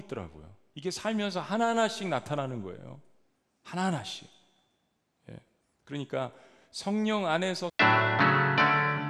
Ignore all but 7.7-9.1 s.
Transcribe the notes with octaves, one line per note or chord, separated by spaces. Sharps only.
A2 F#3 A3 D4 E5
C#3 F#3 A3 C#4
D3 A3 C#4 D5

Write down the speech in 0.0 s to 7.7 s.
있더라고요. 이게 살면서 하나하나씩 나타나는 거예요. 하나하나씩. 예. 그러니까 성령 안에서